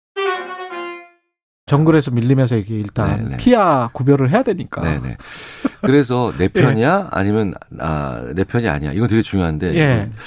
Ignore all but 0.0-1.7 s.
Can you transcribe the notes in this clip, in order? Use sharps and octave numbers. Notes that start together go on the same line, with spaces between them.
G4
F#4
A#2 G3 C4 F4
F#4
F#4
A#2 G3 C4 F4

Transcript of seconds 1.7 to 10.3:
정글에서 밀리면서 이게 일단 네, 네. 피하 구별을 해야 되니까. 네네. 그래서 내 편이야 아니면 아, 내 편이 아니야. 이건 되게 중요한데 예.